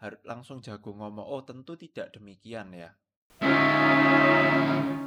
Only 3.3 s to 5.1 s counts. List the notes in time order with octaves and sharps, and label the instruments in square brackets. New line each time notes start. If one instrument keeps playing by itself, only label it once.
[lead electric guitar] D3 G#3 [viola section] C#4 D#4 F4 [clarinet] E5